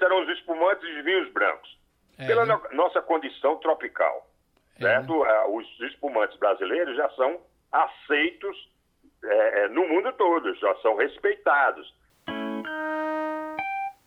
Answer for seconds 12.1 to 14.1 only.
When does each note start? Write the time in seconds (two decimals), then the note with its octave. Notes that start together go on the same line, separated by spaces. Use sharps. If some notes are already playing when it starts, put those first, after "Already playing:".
12.28 A3 C#4 E4
12.65 D#4 F6 G6
13.59 G5